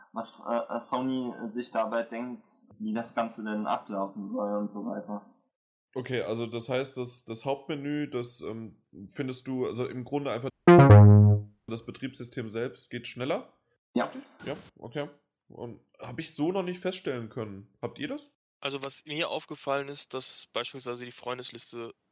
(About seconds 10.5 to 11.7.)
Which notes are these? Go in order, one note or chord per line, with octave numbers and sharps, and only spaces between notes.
F3
C#3
G#2